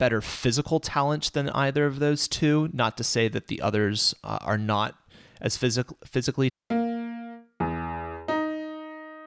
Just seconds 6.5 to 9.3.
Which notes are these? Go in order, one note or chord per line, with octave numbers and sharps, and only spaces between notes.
A#3
E2
D#4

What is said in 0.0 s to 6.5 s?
better physical talent than either of those two. Not to say that the others uh, are not as physical physically